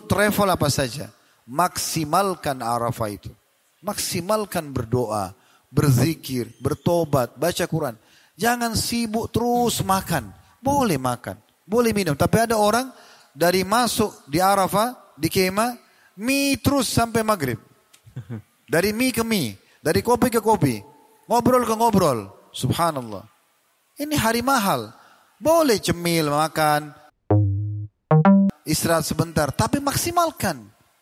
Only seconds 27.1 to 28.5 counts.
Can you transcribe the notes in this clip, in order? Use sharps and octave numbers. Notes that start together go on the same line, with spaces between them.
G#2
G2
G#2
D#3
G3